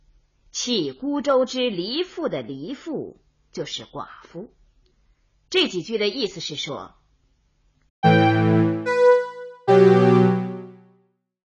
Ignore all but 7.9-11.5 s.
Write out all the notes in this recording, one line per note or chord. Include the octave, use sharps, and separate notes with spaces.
A2 E3 G5
B4
B2 F#3 G4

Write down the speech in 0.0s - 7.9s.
弃孤舟之离妇的离妇就是寡妇。这几句的意思是说，